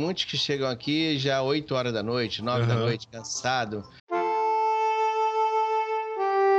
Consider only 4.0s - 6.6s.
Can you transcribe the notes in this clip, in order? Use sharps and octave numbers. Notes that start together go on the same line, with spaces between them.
F4 A4
G4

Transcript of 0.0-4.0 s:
muitos que chegam aqui já 8 horas da noite, 9 uhum. da noite, cansado.